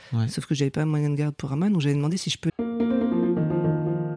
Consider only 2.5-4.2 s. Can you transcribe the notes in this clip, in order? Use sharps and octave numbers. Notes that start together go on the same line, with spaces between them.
A#3
A#3
C4
A#3
F3
F3
D#3
F3
D#3
F3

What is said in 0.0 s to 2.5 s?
Ouais. sauf que j'avais pas moyen de garde pour Aman, donc j'avais demandé si je peux